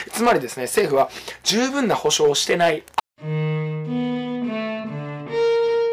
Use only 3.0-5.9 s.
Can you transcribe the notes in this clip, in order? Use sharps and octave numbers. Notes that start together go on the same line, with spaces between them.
D#3
B3
A3
D3
A#4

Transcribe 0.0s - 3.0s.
つまりですね、政府は十分な保障をしてない